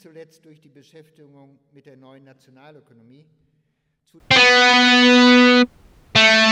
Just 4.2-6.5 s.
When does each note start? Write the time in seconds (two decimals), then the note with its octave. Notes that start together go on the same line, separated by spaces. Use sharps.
4.31 C4
4.36 B3
6.16 A3